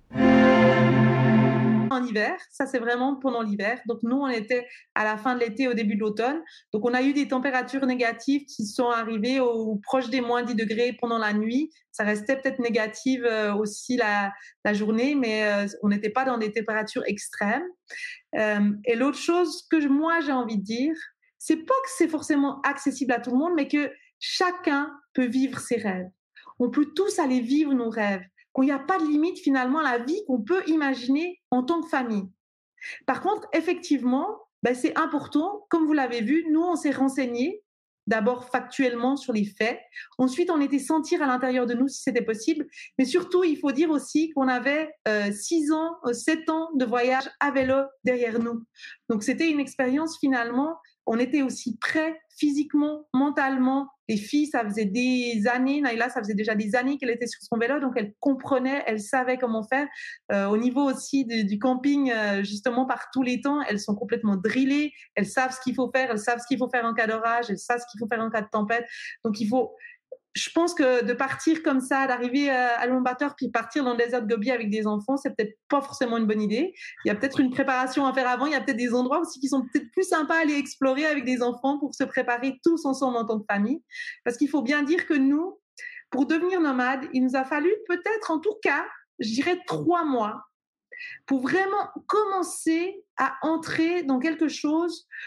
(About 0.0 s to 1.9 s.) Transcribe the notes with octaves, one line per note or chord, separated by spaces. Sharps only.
C3 A3 C4 F4
C3 A3 F4